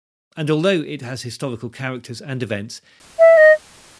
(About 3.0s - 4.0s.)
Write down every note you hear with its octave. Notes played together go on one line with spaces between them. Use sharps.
E5
D#5